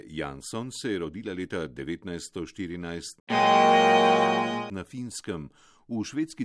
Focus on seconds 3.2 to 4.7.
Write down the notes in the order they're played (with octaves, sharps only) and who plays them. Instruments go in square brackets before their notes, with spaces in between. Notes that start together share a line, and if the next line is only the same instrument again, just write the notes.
[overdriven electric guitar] A#2 [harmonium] F#3 A#3 [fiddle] G#3 D#5 [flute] G5